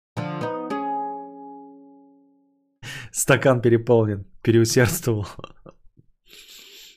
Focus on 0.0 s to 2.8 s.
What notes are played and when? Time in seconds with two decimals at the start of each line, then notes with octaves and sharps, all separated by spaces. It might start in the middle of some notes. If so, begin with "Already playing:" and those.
0.17 D3 F3
0.41 B3 D#4
0.70 C#4 G#4